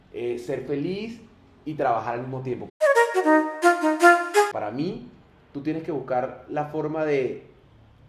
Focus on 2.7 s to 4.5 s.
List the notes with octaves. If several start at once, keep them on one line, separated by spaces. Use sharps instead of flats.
D#5
C#5
A#4
F#4
D#4
F4
D#4
F4
G#4